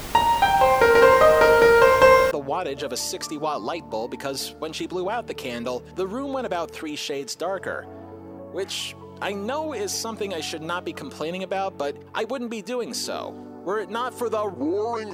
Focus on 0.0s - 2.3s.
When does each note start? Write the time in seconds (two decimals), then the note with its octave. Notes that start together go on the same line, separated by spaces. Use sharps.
0.15 A#5
0.42 G5
0.61 C5
0.81 A#4
0.95 A#4
1.02 C5
1.21 D#5
1.41 A#4
1.62 A#4
1.82 C5
2.02 C5